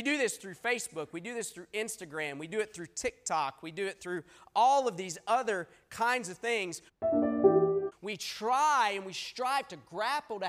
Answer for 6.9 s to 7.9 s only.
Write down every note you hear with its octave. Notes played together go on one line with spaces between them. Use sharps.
E5
A#3 D4
D5
E3 G4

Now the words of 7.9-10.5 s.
We try and we strive to grapple to